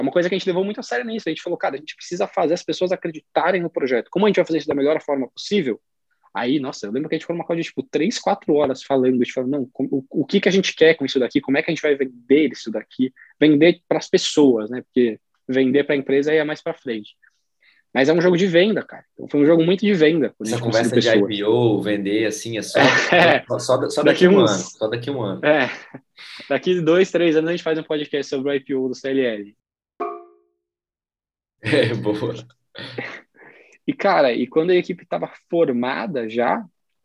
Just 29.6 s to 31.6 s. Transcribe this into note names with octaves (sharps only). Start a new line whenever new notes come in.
F4 G#4 F5 C#6 D6 D7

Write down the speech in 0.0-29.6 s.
É uma coisa que a gente levou muito a sério nisso. A gente falou, cara, a gente precisa fazer as pessoas acreditarem no projeto. Como a gente vai fazer isso da melhor forma possível? Aí, nossa, eu lembro que a gente foi numa call de, tipo, três, quatro horas falando, a gente falou, não, o, o que que a gente quer com isso daqui, como é que a gente vai vender isso daqui, vender para as pessoas, né, porque vender para a empresa aí é mais para frente. Mas é um jogo de venda, cara. Então foi um jogo muito de venda. Essa conversa de IPO, vender, assim, é só, é, só, só, só daqui, daqui um uns, ano. Só daqui um ano. É. Daqui dois, três anos a gente faz um podcast sobre o IPO do CLL.